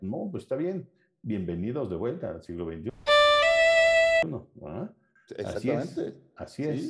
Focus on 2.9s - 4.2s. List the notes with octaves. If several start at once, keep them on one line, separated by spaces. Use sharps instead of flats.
D5
E5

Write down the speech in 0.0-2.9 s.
No, pues está bien. Bienvenidos de vuelta al siglo XXI.